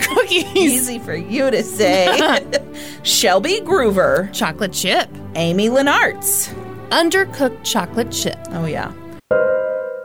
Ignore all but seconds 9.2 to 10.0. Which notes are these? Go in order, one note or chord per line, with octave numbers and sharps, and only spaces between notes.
B4 C5 D#5 F6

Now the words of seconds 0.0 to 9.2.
cookies. Easy for you to say. Shelby Groover. Chocolate chip. Amy Lenartz. Undercooked chocolate chip. Oh, yeah.